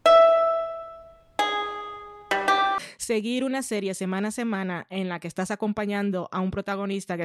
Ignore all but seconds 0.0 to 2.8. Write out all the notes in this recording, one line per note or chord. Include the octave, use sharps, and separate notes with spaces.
E5
G#4
G3
G4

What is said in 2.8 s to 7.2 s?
seguir una serie semana a semana en la que estás acompañando a un protagonista que